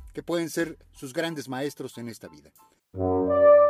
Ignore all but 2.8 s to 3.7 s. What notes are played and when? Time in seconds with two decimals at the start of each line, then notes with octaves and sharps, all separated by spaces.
2.96 F#2
3.28 D5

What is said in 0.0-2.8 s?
que pueden ser sus grandes maestros en esta vida.